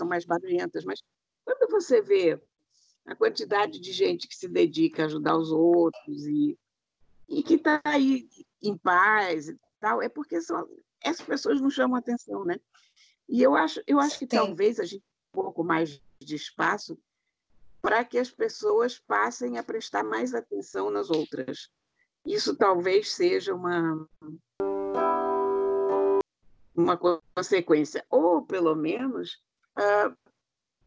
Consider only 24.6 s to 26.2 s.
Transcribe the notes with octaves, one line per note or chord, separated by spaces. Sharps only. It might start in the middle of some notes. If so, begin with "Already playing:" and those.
Already playing: G3 D4 G4
B3 E4 G4
D4 G4 B4